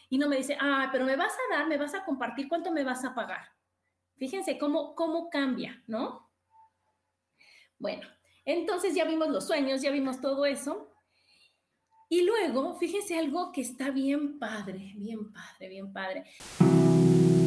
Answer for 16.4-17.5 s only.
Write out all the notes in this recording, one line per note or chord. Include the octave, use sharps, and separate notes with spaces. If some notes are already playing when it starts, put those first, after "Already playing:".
C2 C3 E3 F#3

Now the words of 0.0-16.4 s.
Y no me dice, ah, pero me vas a dar, me vas a compartir, ¿cuánto me vas a pagar? Fíjense cómo, cómo cambia, ¿no? Bueno, entonces ya vimos los sueños, ya vimos todo eso. Y luego, fíjense algo que está bien padre, bien padre, bien padre,